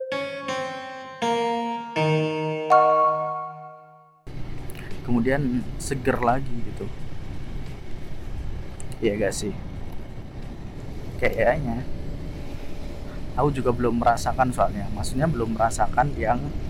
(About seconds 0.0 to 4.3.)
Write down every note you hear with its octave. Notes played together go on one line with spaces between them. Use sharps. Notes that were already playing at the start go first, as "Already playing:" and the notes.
Already playing: C5
C#4
C4
A#3
D#3
D#5 F#5 C#6 F6